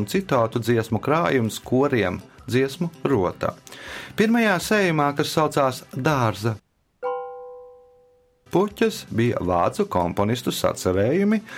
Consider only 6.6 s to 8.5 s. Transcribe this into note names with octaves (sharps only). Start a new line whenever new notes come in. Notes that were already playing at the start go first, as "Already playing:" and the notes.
B4 G5 B5 C6